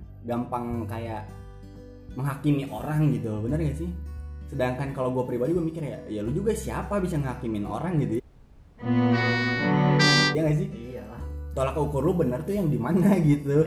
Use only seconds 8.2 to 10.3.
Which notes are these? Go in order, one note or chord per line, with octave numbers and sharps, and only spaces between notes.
A#2 B3
F#4
D3 F#3 B3
G4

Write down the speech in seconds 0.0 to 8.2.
gampang kayak menghakimi orang gitu. Bener gak sih? Sedangkan kalau gue pribadi gue mikir ya ya lu juga siapa bisa ngakimin orang gitu